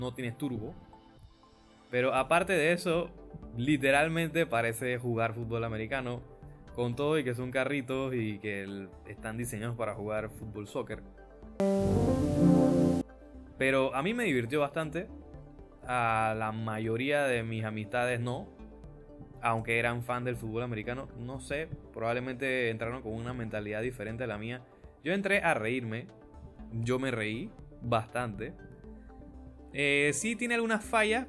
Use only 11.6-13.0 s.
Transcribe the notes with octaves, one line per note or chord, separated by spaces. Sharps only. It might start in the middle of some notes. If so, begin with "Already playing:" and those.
Already playing: G3
G1 F2 D3
A#3
C4
D4
F2 D3 F3 C4 D4